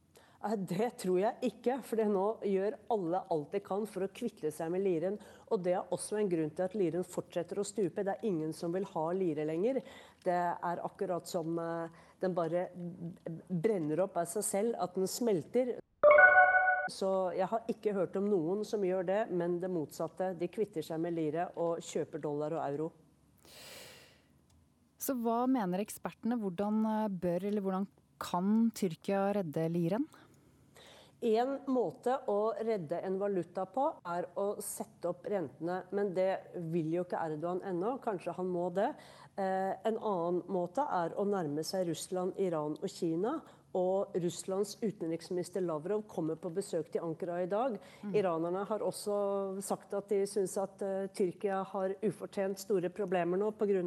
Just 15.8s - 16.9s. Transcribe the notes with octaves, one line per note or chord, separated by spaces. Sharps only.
D5
C#6
F#5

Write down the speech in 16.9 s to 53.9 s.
Så jeg har ikke hørt om noen som gjør det, men det motsatte. De kvitter seg med lire og kjøper dollar og euro. Så hva mener ekspertene? Hvordan eh, bør eller hvordan kan Tyrkia redde liren? En måte å redde en valuta på, er å sette opp rentene. Men det vil jo ikke Erdogan ennå. Kanskje han må det. Eh, en annen måte er å nærme seg Russland, Iran og Kina og Russlands utenriksminister Lavrov kommer på besøk til Ankara i dag. Mm. Iranerne har også sagt at de syns at uh, Tyrkia har ufortjent store problemer nå pga.